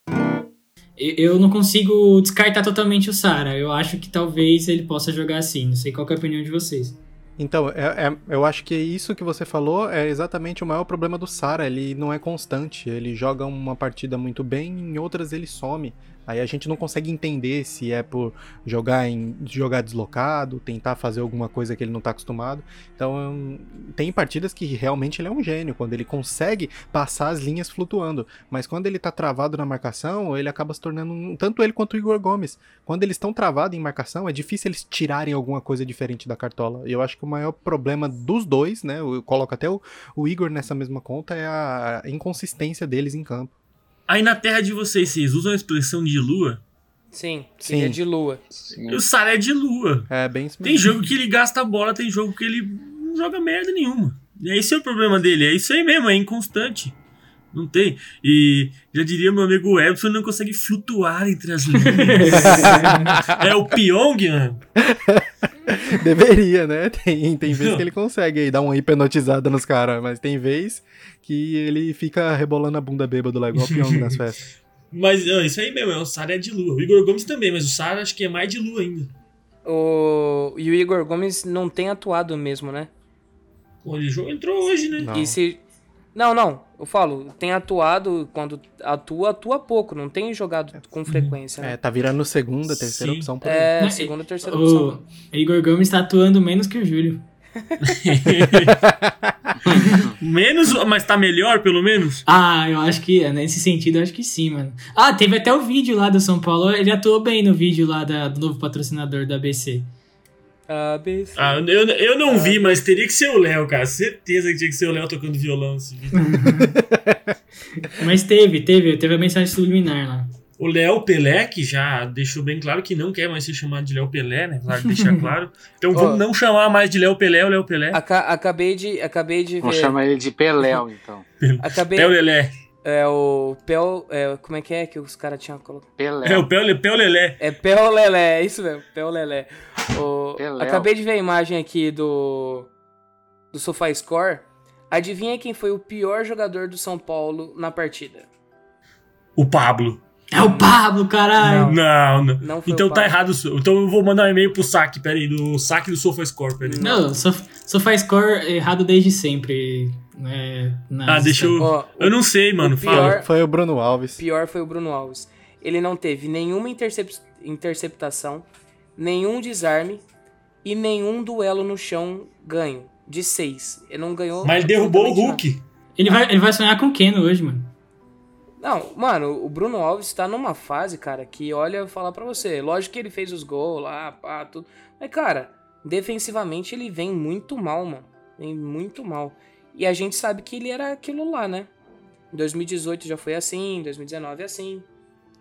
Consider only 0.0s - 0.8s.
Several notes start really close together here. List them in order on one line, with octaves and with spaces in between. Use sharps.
E3 C3 A#3 D4 E4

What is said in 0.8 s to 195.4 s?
eu, não consigo descartar totalmente o Sara. Eu acho que talvez ele possa jogar assim. Não sei qual é a opinião de vocês. Então, é- é- eu acho que isso que você falou é exatamente o maior problema do Sara. Ele não é constante. Ele joga uma partida muito bem, em outras ele some. Aí a gente não consegue entender se é por jogar em jogar deslocado, tentar fazer alguma coisa que ele não tá acostumado. Então, hum, tem partidas que realmente ele é um gênio, quando ele consegue passar as linhas flutuando. Mas quando ele tá travado na marcação, ele acaba se tornando um, tanto ele quanto o Igor Gomes. Quando eles estão travados em marcação, é difícil eles tirarem alguma coisa diferente da cartola. Eu acho que o maior problema dos dois, né? Eu coloco até o, o Igor nessa mesma conta, é a inconsistência deles em campo. Aí na terra de vocês, vocês usam a expressão de lua? Sim, Sim. seria de lua. Sim. E o Sara é de lua. É bem isso Tem jogo que ele gasta a bola, tem jogo que ele não joga merda nenhuma. E esse é o problema dele, é isso aí mesmo, é inconstante. Não tem. E já diria meu amigo Ebson, não consegue flutuar entre as linhas. é o Pyong, mano. Deveria, né? Tem, tem vez que ele consegue aí dar uma hipnotizada nos caras, mas tem vez que ele fica rebolando a bunda bêbado lá, igual o Pyong nas festas. Mas ó, isso aí mesmo, é, o Sara é de lua. O Igor Gomes também, mas o Sara acho que é mais de lua ainda. O... E o Igor Gomes não tem atuado mesmo, né? Ele entrou hoje, né? Não. E se. Não, não. Eu falo, tem atuado, quando atua, atua pouco, não tem jogado com frequência, É, né? tá virando segunda, terceira Sim. opção por aí. É, Não, segunda, terceira opção. O Igor Gomes tá atuando menos que o Júlio. Menos, mas tá melhor, pelo menos? Ah, eu acho que, nesse sentido, eu acho que sim, mano. Ah, teve até o vídeo lá do São Paulo, ele atuou bem no vídeo lá da- do novo patrocinador da ABC. ABC. Ah, eu, eu não vi, mas teria que ser o Léo, cara. Certeza que tinha que ser o Léo tocando violão nesse vídeo. Mas teve, teve, teve a mensagem subliminar lá. O Léo Pelé, que já deixou bem claro que não quer mais ser chamado de Léo Pelé, né? Claro, deixar claro. Então vamos Ó. não chamar mais de Léo Pelé ou Léo Pelé. Aca- acabei de, acabei de Vamos ver. chamar ele de Peléu, então. Acabei. Pé o Lelé. É o Pel. É, como é que é que os caras tinham colocado? É, Peléu. o Pé o Lelé. É Pel Lelé, é isso mesmo, Pel Lelé. O- Peléu. Acabei de ver a imagem aqui do. Do SofaScore. Adivinha quem foi o pior jogador do São Paulo na partida? O Pablo. É o Pablo, caralho! Não, não. Não foi então o tá errado. Então eu vou mandar um e-mail pro saque, peraí, do saque do SofaScore, peraí. Não, só, só faz score errado desde sempre. Né, Ah, deixa eu. Ó, Eu não sei, mano. o Fala. pior- Foi o Bruno Alves. pior foi o Bruno Alves. Ele não teve nenhuma intercep- interceptação, nenhum desarme e nenhum duelo no chão ganho. De seis. Ele não ganhou. Mas ele derrubou o Hulk. Ele vai, ele vai sonhar com o Keno hoje, mano. Não, mano, o Bruno Alves tá numa fase, cara, que olha, eu vou falar pra você. Lógico que ele fez os gols lá, pá, tudo. Mas, cara, defensivamente ele vem muito mal, mano. Vem muito mal. E a gente sabe que ele era aquilo lá, né? Em 2018 já foi assim, em 2019 é assim.